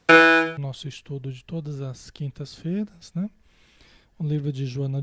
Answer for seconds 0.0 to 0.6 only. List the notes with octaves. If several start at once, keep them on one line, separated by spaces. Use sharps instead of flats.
E3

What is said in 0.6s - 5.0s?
nosso estudo de todas as quintas-feiras, né? O livro de Joana